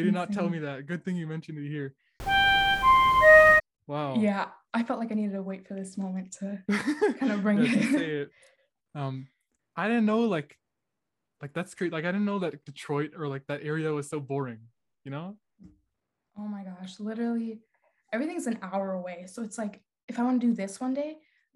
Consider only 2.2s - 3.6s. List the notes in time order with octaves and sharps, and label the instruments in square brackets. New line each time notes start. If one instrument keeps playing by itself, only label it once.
[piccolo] G5
C6
[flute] D#5 [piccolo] A#6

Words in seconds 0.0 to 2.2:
You did not tell me that. Good thing you mentioned it here.